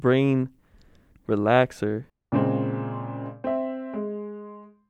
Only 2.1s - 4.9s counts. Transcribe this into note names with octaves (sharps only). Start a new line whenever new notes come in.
A#2 C#3 G#3 C4
C4 E5
G#3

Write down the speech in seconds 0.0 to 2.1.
Brain relaxer.